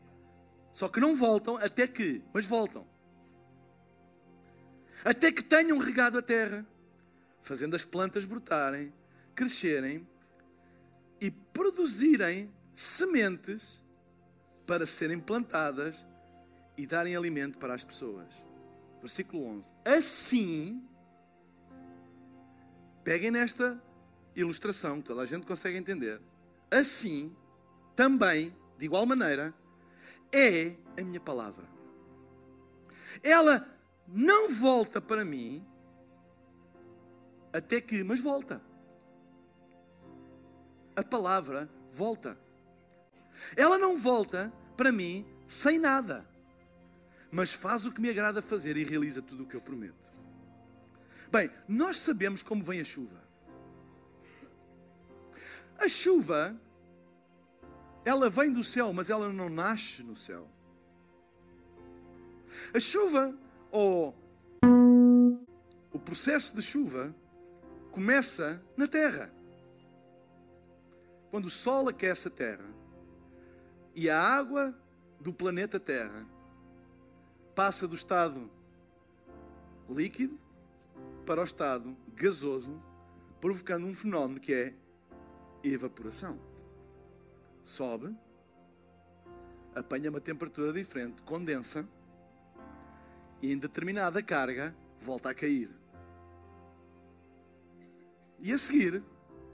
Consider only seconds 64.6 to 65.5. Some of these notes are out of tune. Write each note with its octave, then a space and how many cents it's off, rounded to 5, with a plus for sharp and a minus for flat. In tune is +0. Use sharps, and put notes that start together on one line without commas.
B3 -15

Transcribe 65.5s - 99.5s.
o processo de chuva, começa na terra. Quando o sol aquece a terra e a água do planeta Terra passa do estado líquido para o estado gasoso, provocando um fenómeno que é evaporação. Sobe, apanha uma temperatura diferente, condensa e em determinada carga volta a cair. E a seguir,